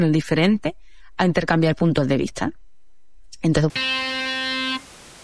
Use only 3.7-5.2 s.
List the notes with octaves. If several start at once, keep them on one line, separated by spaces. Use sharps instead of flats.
C4